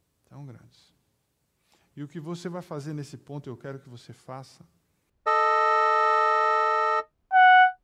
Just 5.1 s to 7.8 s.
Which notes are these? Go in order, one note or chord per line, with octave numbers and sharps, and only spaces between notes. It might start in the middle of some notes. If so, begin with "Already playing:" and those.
A4 D#5
F#5